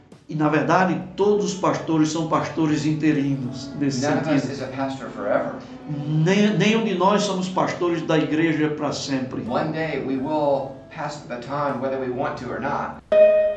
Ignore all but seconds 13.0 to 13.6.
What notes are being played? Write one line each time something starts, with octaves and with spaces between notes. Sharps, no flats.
D#5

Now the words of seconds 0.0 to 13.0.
E na verdade, todos os pastores são pastores interinos nesse None of us sentido. is a pastor forever. Nem, nenhum de nós somos pastores da igreja para sempre. One day we will pass the baton whether we want to or not.